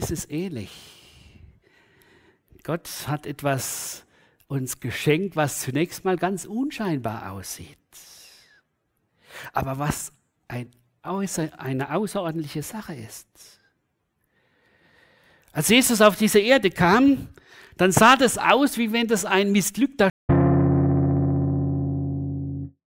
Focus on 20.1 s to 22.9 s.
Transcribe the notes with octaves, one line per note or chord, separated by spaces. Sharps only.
F2 C#3 F3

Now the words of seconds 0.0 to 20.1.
ist es ähnlich. Gott hat etwas uns geschenkt, was zunächst mal ganz unscheinbar aussieht. Aber was ein außer, eine außerordentliche Sache ist. Als Jesus auf diese Erde kam, dann sah das aus, wie wenn das ein missglückter